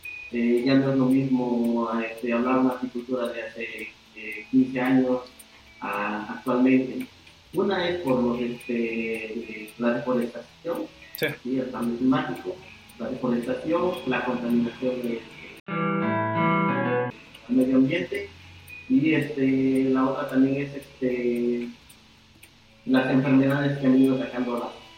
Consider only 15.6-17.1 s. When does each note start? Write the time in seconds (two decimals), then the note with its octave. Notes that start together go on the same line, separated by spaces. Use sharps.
15.68 E3 G3
16.02 A2 E4
16.35 E3 G3
16.68 B2 C#4
16.85 B3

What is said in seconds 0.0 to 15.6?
eh, ya no es lo mismo este, hablar de una agricultura de hace eh, 15 años a, actualmente. Una es por los, este, la deforestación sí. y el cambio climático la deforestación, la contaminación del,